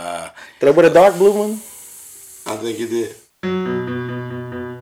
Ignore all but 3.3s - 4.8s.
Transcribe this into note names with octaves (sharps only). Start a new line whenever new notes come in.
F#3
B2
B2
B2
B2
B2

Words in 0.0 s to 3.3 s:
Uh, Did I wear the dark blue one? I think you did.